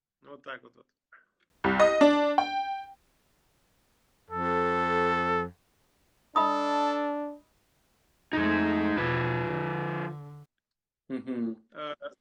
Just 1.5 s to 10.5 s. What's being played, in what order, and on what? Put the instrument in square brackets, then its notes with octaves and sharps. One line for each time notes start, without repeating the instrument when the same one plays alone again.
[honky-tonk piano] C2
D#5
D4
G5
[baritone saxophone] F2 [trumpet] A4
[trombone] D4 [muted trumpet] A4 [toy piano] D#5 B5 D#6
[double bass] F2 A3 [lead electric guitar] G#3 D#4
[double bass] E2 B2 [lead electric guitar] F3 B4
[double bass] D3